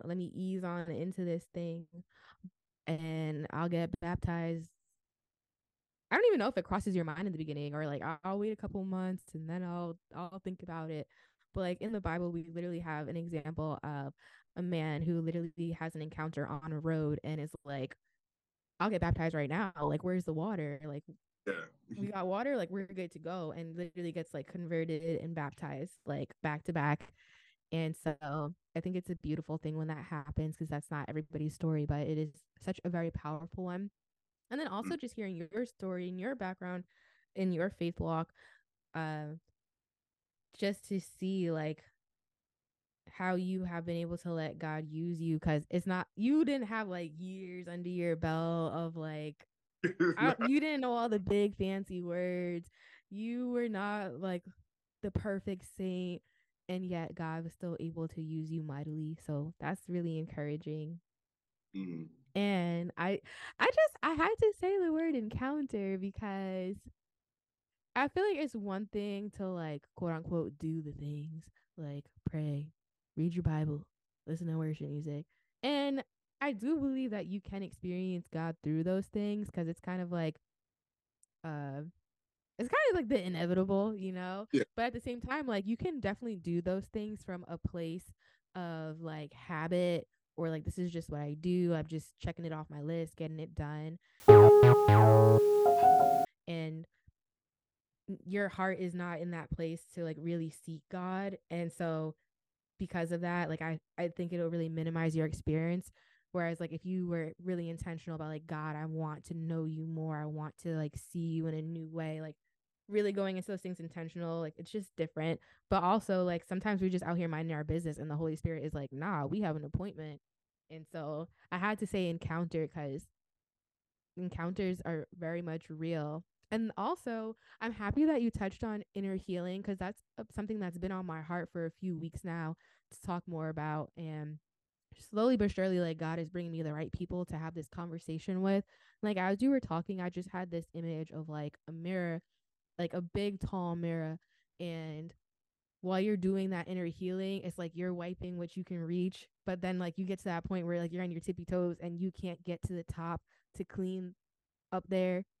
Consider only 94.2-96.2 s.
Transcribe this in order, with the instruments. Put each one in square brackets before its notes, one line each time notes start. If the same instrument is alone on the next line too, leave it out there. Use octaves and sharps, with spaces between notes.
[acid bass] A2 [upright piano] G#4
[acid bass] G#2
A2
B2
G#2
A2
[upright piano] F5
F#5
F5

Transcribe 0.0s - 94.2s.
Let me ease on into this thing and I'll get baptized I don't even know if it crosses your mind in the beginning or like I'll, I'll wait a couple months and then I'll I'll think about it. But like in the Bible, we literally have an example of a man who literally has an encounter on a road and is like, I'll get baptized right now. Like, where's the water? Like, yeah. we got water, like we're good to go. And literally gets like converted and baptized like back to back. And so I think it's a beautiful thing when that happens because that's not everybody's story, but it is such a very powerful one and then also mm. just hearing your story and your background in your faith walk uh just to see like how you have been able to let God use you because it's not you didn't have like years under your belt of like I, you didn't know all the big fancy words. You were not like the perfect saint and yet God was still able to use you mightily. So that's really encouraging mm-hmm. And I I just I had to say the word encounter because I feel like it's one thing to like quote unquote do the things like pray, read your Bible, listen to worship music. And I do believe that you can experience God through those things because it's kind of like uh it's kind of like the inevitable, you know? Yeah. But at the same time, like you can definitely do those things from a place of like habit or like this is just what I do. I'm just checking it off my list, getting it done.